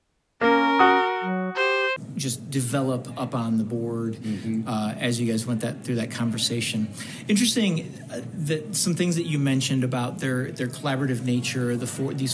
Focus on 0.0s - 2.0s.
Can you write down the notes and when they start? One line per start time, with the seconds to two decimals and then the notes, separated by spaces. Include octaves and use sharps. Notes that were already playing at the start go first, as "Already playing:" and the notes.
0.41 A#3 C#4 A#4
0.79 F#4 D#6
1.22 F#3
1.56 G4 C5